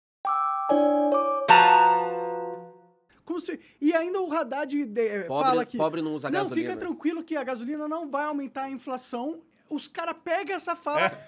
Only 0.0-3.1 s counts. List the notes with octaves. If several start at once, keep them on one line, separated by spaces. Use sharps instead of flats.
G5 D6 E6
D4 E4 C#5 D5 G#5
C#5 D6
F3 F#4 B4 A5 A#5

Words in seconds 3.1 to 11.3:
Como se, e ainda o Haddad de- eh, Pobre- fala que pobre não usa não gasolina. fica tranquilo que a gasolina não vai aumentar a inflação. Os caras pegam essa fala,